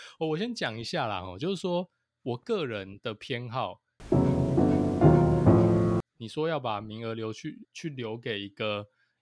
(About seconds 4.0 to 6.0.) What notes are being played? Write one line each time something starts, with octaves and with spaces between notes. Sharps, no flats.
F1 E2 C#3 F#3 E4 E5
G1 F2 D3 F#3
E1 D#2 D#3 F#3 F4 F5
A1 A2 F3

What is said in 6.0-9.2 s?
你说要把名额留去去留给一个